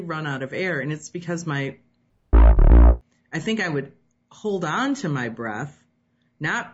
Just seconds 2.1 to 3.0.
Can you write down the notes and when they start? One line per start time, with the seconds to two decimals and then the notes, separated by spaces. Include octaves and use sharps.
2.33 A1
2.57 D1
2.70 A#1